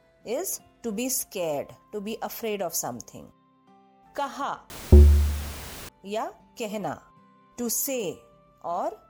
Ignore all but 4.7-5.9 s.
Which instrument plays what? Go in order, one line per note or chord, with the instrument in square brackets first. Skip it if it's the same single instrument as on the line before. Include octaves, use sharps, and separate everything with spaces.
[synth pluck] D2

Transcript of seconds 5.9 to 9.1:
या कहना टू से और